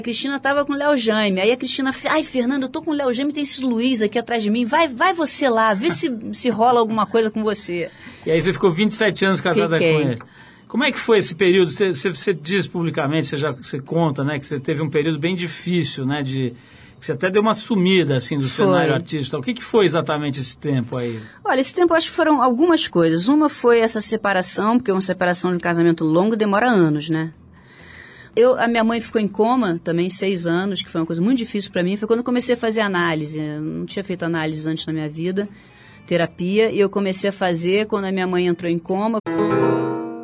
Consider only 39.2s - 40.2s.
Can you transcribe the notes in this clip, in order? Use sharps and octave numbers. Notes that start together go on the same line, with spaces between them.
E3
G#3
C3
A#3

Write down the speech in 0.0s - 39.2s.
E a Cristina tava com o Léo Jaime. Aí a Cristina, ai, Fernando, eu tô com o Léo Jaime, tem esse Luiz aqui atrás de mim. Vai, vai você lá, vê se, se rola alguma coisa com você. E aí você ficou 27 anos casada Fiquei. com ele. Como é que foi esse período? Você, você, você diz publicamente, você já você conta, né, que você teve um período bem difícil, né, de que você até deu uma sumida assim do Foi. cenário artístico. O que, que foi exatamente esse tempo aí? Olha, esse tempo acho que foram algumas coisas. Uma foi essa separação, porque uma separação de um casamento longo demora anos, né? Eu, a minha mãe ficou em coma também seis anos, que foi uma coisa muito difícil para mim. Foi quando eu comecei a fazer análise. Eu não tinha feito análise antes na minha vida, terapia, e eu comecei a fazer quando a minha mãe entrou em coma.